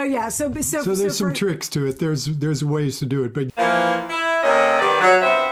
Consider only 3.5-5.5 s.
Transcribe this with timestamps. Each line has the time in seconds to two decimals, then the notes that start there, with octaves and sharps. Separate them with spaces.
3.58 E3 F3 A#3
4.10 E4
4.42 C3 A#3 C#4 A4 C#5 D#5
4.80 D#3 G3 B3 G4 B4 D5
5.00 F#3
5.22 G2 B3 C4 C5 E5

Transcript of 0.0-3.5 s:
yeah, so so, so there's so some tricks to it. There's there's ways to do it, but